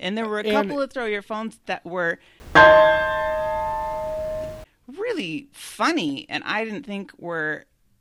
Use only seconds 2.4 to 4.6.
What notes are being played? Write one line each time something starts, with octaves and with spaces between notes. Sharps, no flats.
D#5 A5 C6 G6 G#6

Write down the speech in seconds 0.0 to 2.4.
and there were a couple of throw your phones that were